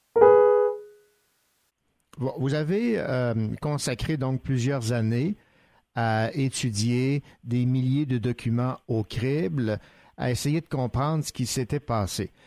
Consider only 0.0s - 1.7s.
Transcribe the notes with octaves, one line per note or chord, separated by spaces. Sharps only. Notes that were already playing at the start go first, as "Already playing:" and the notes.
A#4
G#4 B4